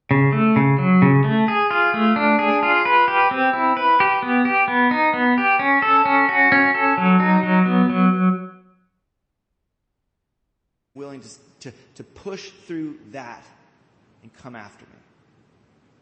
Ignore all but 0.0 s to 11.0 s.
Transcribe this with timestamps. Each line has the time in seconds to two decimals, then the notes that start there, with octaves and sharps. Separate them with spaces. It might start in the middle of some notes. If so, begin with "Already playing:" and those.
0.11 C#3
0.33 A3
0.56 C#3
0.78 F#3
1.02 C#3
1.24 A3
1.48 G#4
1.71 F4
1.94 A3
2.16 D4
2.39 G#4
2.63 F4
2.85 B4
3.08 G4
3.31 C4
3.53 E4
3.77 B4
4.00 G4
4.22 B3
4.45 G4
4.68 B3
4.91 D#4
5.14 B3
5.38 G4
5.59 C#4
5.82 A4
6.05 C#4
6.29 F#4
6.52 C#4
6.75 A4
6.98 F#3
7.20 D#4
7.43 F#3
7.66 B3
7.90 F#3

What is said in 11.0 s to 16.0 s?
willing to, to, to push through that and come after me.